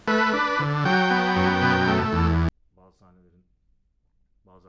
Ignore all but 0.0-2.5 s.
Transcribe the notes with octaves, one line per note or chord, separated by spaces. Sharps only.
A3 B4
D4
D3
F#3 G5
B3
F#2
B2
A3
E2